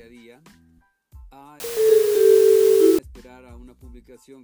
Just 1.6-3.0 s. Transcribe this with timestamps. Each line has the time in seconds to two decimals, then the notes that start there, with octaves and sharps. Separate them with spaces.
1.64 A#4
1.77 A4
1.89 G#4 A#4
2.15 G4 A4
2.70 G4
2.80 E4 F#4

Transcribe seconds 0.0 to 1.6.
a día a